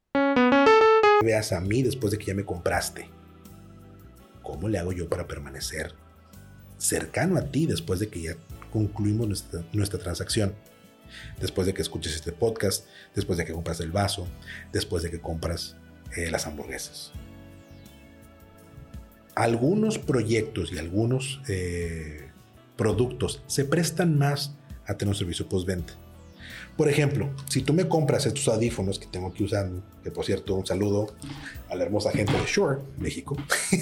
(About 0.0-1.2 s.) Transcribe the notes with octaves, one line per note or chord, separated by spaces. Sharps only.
C#4
B3
C#4
A4
A4
G#4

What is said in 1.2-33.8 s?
veas a mí después de que ya me compraste? ¿Cómo le hago yo para permanecer cercano a ti después de que ya concluimos nuestra, transacción? Después de que escuches este podcast, después de que compras el vaso, después de que compras eh, las hamburguesas. Algunos proyectos y algunos eh, productos se prestan más a tener un servicio postventa. Por ejemplo, si tú me compras estos audífonos que tengo que usar, que por cierto, un saludo a la hermosa gente de Shore, México,